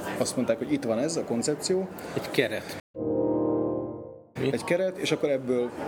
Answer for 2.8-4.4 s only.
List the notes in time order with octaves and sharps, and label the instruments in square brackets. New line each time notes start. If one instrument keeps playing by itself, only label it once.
[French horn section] D2 G2 A#2 D#4 A#4 C5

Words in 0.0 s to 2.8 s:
azt mondták, hogy itt van ez a koncepció. Egy keret.